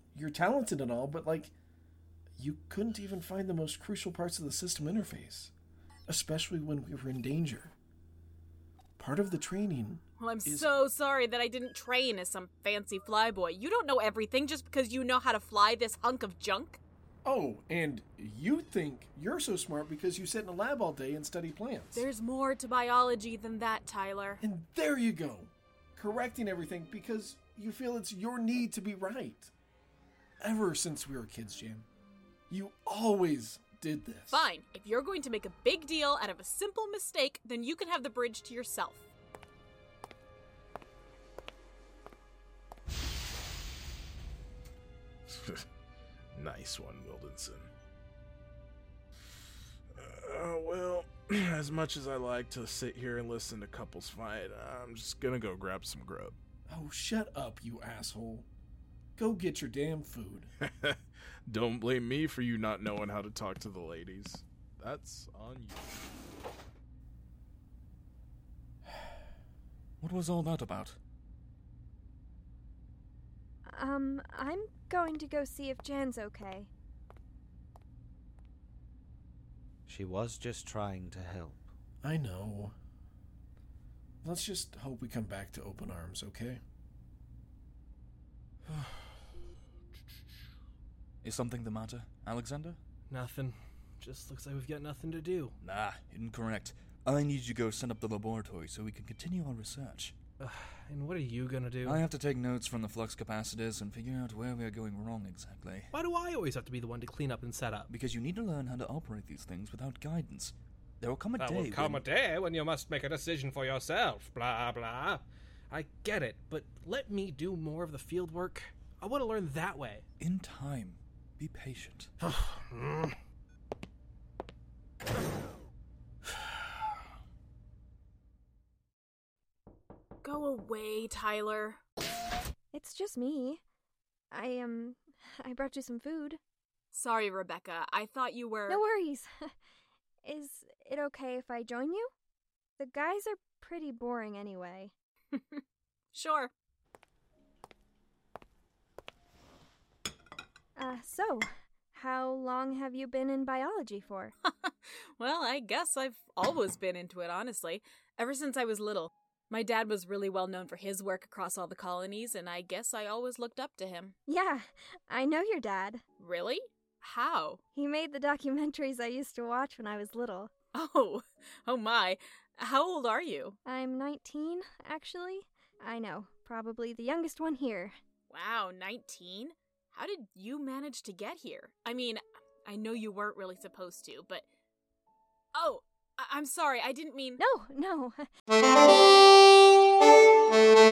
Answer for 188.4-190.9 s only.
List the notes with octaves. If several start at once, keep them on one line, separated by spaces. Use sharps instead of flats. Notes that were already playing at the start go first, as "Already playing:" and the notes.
A3
C4
D4
G4
D4 A4
A3
A3